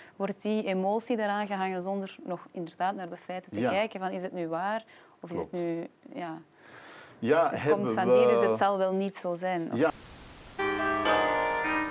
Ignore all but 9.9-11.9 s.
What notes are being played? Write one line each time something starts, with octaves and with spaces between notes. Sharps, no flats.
G#2 G4
G4 E5
F3 G#3 B3 D4 A#4
G3 D#4